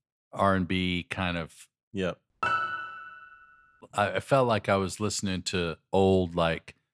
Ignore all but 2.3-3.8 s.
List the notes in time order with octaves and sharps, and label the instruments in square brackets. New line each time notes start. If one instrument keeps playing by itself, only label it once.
[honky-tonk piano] E6 F#6